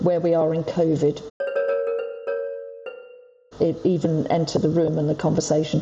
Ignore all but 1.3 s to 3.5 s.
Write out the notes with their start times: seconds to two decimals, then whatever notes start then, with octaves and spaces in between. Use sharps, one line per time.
1.40 C#5
1.47 B4
1.55 A#4 C#5
1.68 A#4 C#5
1.87 A#4
1.99 B4
2.27 A#4 C#5
2.86 B4